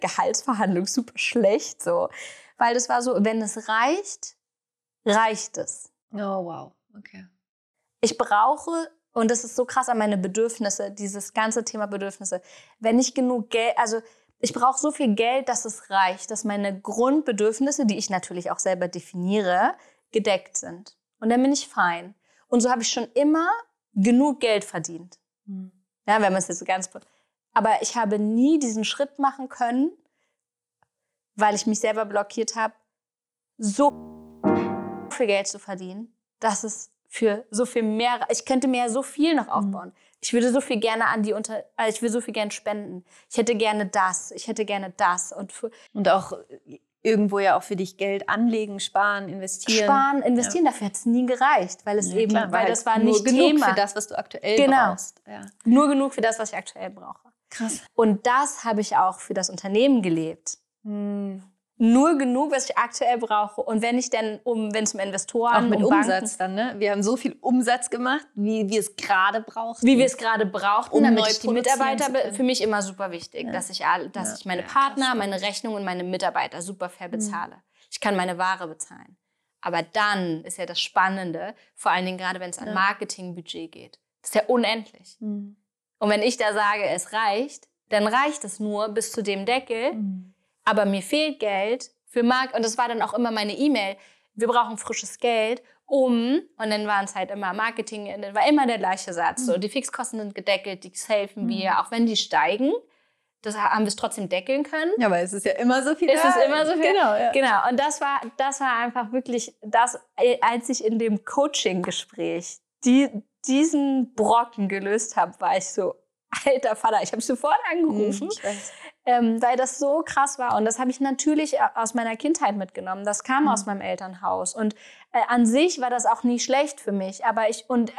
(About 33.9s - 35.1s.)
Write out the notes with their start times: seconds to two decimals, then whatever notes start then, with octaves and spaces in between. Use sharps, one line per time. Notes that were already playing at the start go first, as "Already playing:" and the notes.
Already playing: D#2
34.44 G#1 G2 D#3 A#3 F4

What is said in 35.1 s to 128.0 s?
viel Geld zu verdienen, dass es für so viel mehr, ich könnte mir ja so viel noch aufbauen. Ich würde so viel gerne an die unter, also ich will so viel gerne spenden. Ich hätte gerne das, ich hätte gerne das und Und auch irgendwo ja auch für dich Geld anlegen, sparen, investieren. sparen, investieren. Dafür hat es nie gereicht, weil es Ja, eben, klar, weil halt das war nur nicht genug Thema. für das, was du aktuell Genau. brauchst. Ja. Nur genug für das, was ich aktuell brauche. Krass. Und das habe ich auch für das Unternehmen gelebt. Hm. Nur genug, was ich aktuell brauche. Und wenn ich denn um, wenn es um Investoren, Auch mit um Banken, Umsatz dann, ne? Wir haben so viel Umsatz gemacht, wie wir es gerade brauchen. wie wir es gerade brauchten, Um damit ich die Mitarbeiter, für mich immer super wichtig, dass ich, dass Ja. ich meine Ja, Partner, krass. meine Rechnungen und meine Mitarbeiter super fair bezahle. Ich kann meine Ware bezahlen. Aber dann ist ja das Spannende, vor allen Dingen gerade wenn es an Ja. Marketingbudget geht. Das ist ja unendlich. Mhm. Und wenn ich da sage, es reicht, dann reicht es nur bis zu dem Deckel. Mhm. Aber mir fehlt Geld für Mark und das war dann auch immer meine E-Mail. Wir brauchen frisches Geld, um und dann waren es halt immer Marketing, dann war immer der gleiche Satz. So, die Fixkosten sind gedeckelt, die safen wir, auch wenn die steigen. Das haben wir es trotzdem deckeln können. Ja, weil es ist ja immer so viel. Es ist da. immer so viel. Genau, ja. Genau. Und das war, das war einfach wirklich das, äh, als ich in dem Coaching-Gespräch die, diesen Brocken gelöst habe, war ich so, alter Vater, ich habe sofort angerufen, Mhm, weiß. Ähm, weil das so krass war. Und das habe ich natürlich aus meiner Kindheit mitgenommen. Das kam Mhm. aus meinem Elternhaus. Und äh, an sich war das auch nie schlecht für mich. Aber ich, und